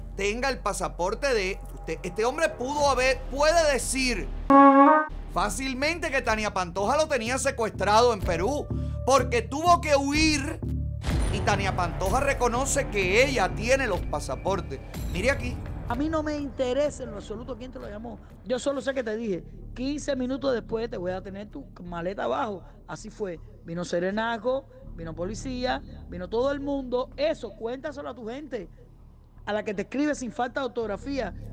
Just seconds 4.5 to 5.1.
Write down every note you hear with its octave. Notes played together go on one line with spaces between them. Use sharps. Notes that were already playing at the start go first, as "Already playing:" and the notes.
Already playing: C#4
D#4